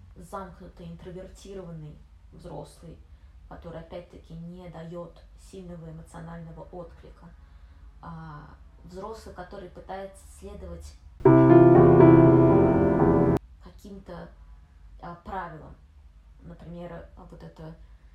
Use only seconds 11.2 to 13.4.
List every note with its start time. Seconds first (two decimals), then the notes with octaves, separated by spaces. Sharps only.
11.25 C3 E4
11.49 E3 F4
11.75 E2 F#4
12.00 C3 E4
12.25 E2
12.50 F1
12.75 F1
12.99 E2